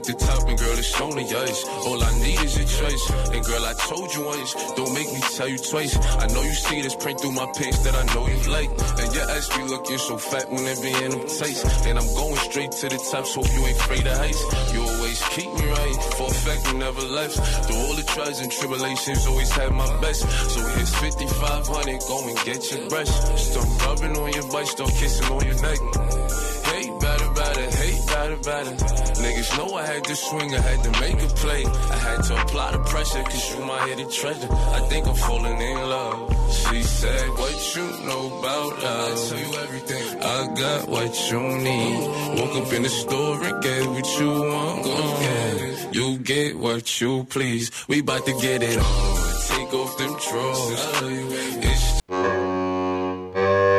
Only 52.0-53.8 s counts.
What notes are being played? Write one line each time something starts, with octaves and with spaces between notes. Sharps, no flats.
F#2
G2
F#2
G2